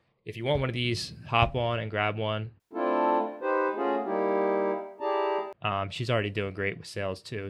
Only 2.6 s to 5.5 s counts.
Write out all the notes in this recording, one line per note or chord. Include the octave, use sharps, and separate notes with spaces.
A3 C4 D4 E4 F4 A4
D#4 G4 B4 C5
A3 C#4 F4 F#4 G#4
G3 A#3 D#4 E4 G4
E4 G4 G#4 D5 A5 A#5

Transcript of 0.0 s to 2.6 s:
if you want one of these, hop on and grab one.